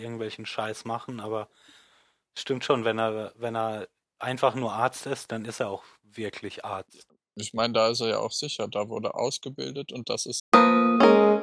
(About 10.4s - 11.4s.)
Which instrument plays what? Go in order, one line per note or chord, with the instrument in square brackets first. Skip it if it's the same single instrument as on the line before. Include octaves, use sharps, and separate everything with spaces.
[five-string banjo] F3 A#4 B4 [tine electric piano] A#3 [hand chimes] D#6
[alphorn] G#3 [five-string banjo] C#4 A#4